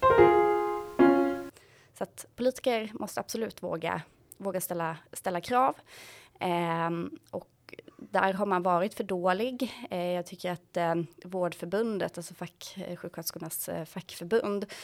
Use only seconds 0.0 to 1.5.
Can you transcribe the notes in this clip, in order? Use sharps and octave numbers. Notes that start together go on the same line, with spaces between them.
C5
A#4
F4 G#4
C#4 F4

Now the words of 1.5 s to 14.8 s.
så att politiker måste absolut våga, våga ställa, ställa krav. Ehm, och där har man varit för dålig. Eh, jag tycker att eh, Vårdförbundet, alltså fack, eh, sjuksköterskornas eh, fackförbund,